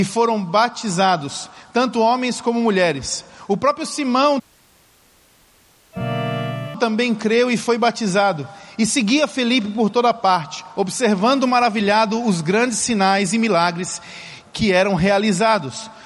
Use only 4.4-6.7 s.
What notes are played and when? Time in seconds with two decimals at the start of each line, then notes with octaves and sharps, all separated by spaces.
5.97 B2 D3 F#3 A#3 D5 E5